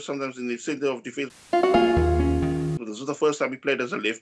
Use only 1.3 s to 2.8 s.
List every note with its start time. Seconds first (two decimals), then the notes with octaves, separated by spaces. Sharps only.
1.53 F4
1.63 F#4
1.74 A#3 F4 G#4
1.96 D#2
2.20 C#4
2.42 D#3